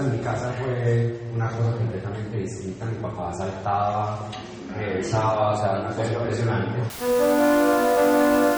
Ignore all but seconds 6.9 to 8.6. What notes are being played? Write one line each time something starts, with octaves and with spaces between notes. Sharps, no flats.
B3
D4
F4
B3
B3
D4
F4
B3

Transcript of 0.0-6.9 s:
En mi casa fue una cosa completamente distinta. Mi papá saltaba, regresaba, o sea, una cosa impresionante.